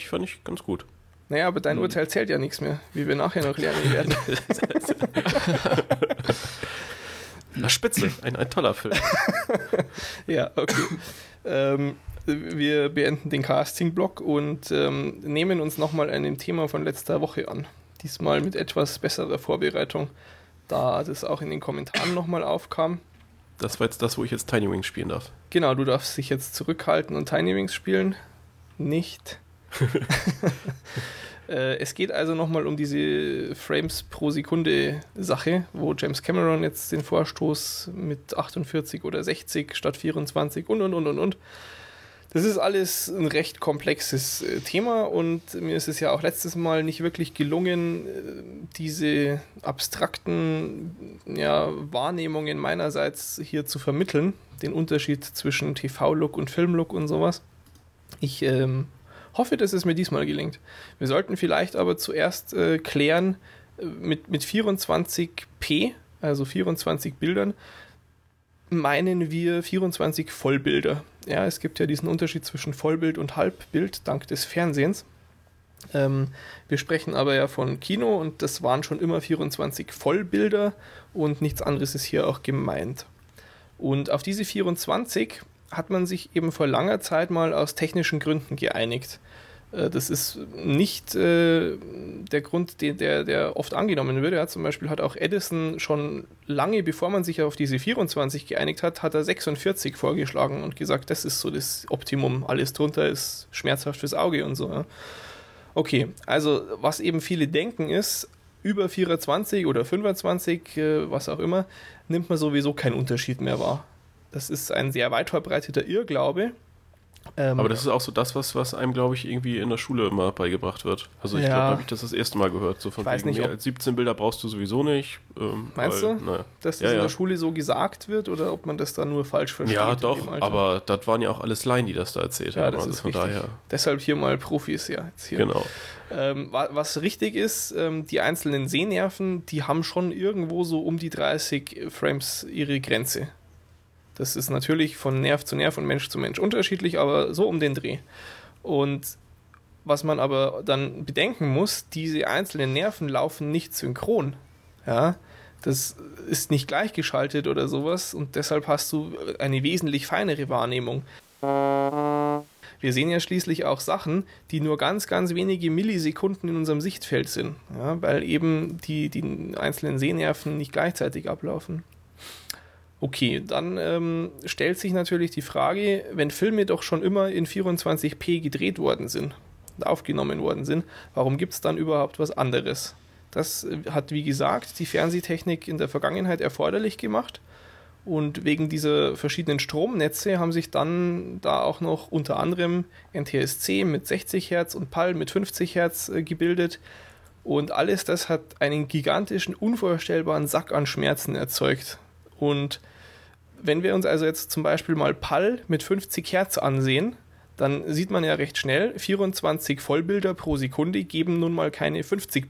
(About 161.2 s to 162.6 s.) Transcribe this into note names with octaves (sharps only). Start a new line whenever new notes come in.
C#3
D3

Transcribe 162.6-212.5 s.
Wir sehen ja schließlich auch Sachen, die nur ganz, ganz wenige Millisekunden in unserem Sichtfeld sind, ja, weil eben die, die einzelnen Sehnerven nicht gleichzeitig ablaufen. Okay, dann ähm, stellt sich natürlich die Frage, wenn Filme doch schon immer in 24p gedreht worden sind, aufgenommen worden sind, warum gibt es dann überhaupt was anderes? Das äh, hat, wie gesagt, die Fernsehtechnik in der Vergangenheit erforderlich gemacht. Und wegen dieser verschiedenen Stromnetze haben sich dann da auch noch unter anderem NTSC mit 60 Hertz und PAL mit 50 Hertz äh, gebildet. Und alles das hat einen gigantischen, unvorstellbaren Sack an Schmerzen erzeugt. Und wenn wir uns also jetzt zum Beispiel mal PAL mit 50 Hertz ansehen, dann sieht man ja recht schnell, 24 Vollbilder pro Sekunde geben nun mal keine 50